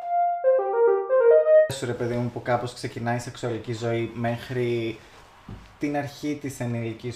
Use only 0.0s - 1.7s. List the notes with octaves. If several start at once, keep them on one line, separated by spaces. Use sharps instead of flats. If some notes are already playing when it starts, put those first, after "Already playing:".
Already playing: F5
C5
G4
A#4
G4
C5
A#4
D#5
D#5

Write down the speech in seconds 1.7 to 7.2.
σου, ρε παιδί μου, που κάπως ξεκινάει η σεξουαλική ζωή μέχρι την αρχή της ενηλικής